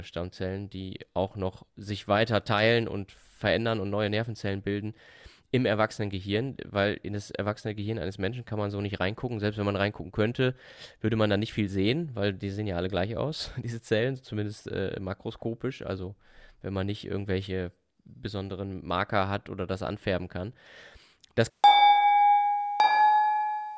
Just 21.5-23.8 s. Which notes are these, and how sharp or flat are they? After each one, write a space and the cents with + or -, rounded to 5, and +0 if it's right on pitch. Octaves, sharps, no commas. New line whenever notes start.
G#5 -20
G#5 +35